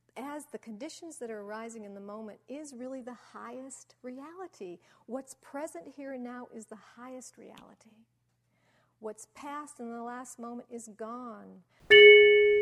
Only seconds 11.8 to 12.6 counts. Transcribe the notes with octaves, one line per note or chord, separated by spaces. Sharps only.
G#4 A6 C#7 F7 F#7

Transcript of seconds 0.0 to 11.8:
as the conditions that are arising in the moment is really the highest reality. What's present here and now is the highest reality. What's past in the last moment is gone.